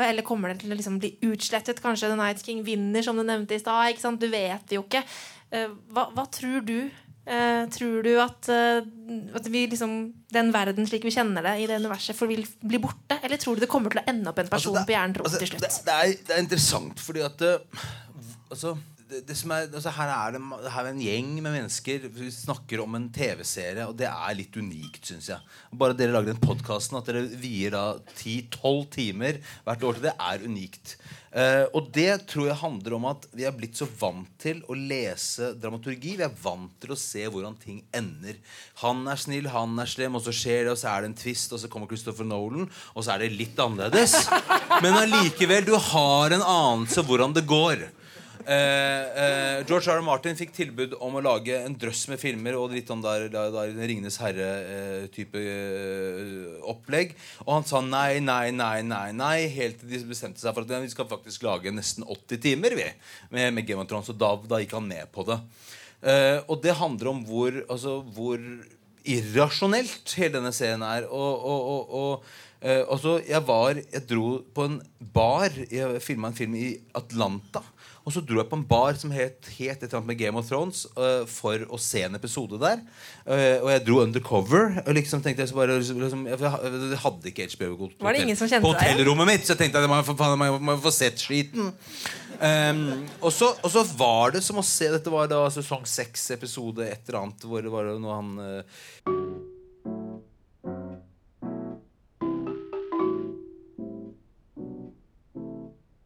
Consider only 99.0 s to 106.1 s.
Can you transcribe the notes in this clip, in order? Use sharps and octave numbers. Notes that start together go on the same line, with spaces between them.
F#2 D3 G3 F#4
A2 F#3 A3 E4
F#2 F#3 C4
B2 F#3 A3 E4
C2 C3 E3 B3 E4
G4
G4
E4
A2 E3 G3 D4 F#4
A2 G3 C4 E4
C2 B2 F#3 B3 D4
C3 E3 A3 E4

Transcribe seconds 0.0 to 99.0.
Eller kommer den til å liksom bli utslettet? Kanskje The Night King vinner, som du nevnte i stad? Du vet jo ikke. Eh, hva, hva tror du? Eh, tror du at, eh, at vi liksom, den verden slik vi kjenner det i det universet, for vil bli borte? Eller tror du det kommer til å ende opp en person på hjernen Altså, til slutt? det, det, er, det er interessant, fordi at altså, det, det er, altså, her, er det, her er en gjeng med mennesker Vi snakker om en TV-serie, og det er litt unikt, syns jeg. Bare dere lager den podkasten, at dere vier da 10-12 timer hvert år til det, er unikt. Eh, og det tror jeg handler om at vi er blitt så vant til å lese dramaturgi. Vi er vant til å se hvordan ting ender. Han er snill, han er slem, og så skjer det, og så er det en twist, og så kommer Christopher Nolan, og så er det litt annerledes. Men allikevel, du har en anelse hvordan det går. Eh, eh, George R. R. Martin fikk tilbud om å lage en drøss med filmer og litt sånn der, der, der Ringenes herre-type opplegg. Og han sa nei, nei, nei, nei, nei helt til de bestemte seg for at vi skal faktisk lage nesten 80 timer vi, med, med Game of Thrones. Og da, da gikk han med på det. Eh, og det handler om hvor, altså, hvor irrasjonelt hele denne serien er. Og, og, og, og Uh, altså, jeg var Jeg dro på en bar Jeg filma en film i Atlanta. Og så dro jeg på en bar som het, het et eller annet med Game of Thrones uh, for å se en episode der. Uh, og jeg dro undercover. Og liksom tenkte Jeg så bare liksom, Jeg hadde ikke HBO på Var det ingen som kjente på deg? hotellrommet mitt, så jeg tenkte at jeg må, få sett skiten. Um, og, så, og så var det som å se Dette var da sesong seks, episode et eller annet. Hvor det var noe han uh,